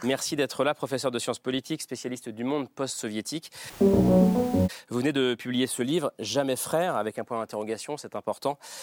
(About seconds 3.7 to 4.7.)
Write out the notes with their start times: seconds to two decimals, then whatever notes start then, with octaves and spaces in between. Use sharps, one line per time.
3.81 G3
3.93 B1
4.08 F#3
4.20 A3
4.35 B3
4.53 F#2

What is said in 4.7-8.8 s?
Vous venez de publier ce livre, Jamais frère, avec un point d'interrogation, c'est important.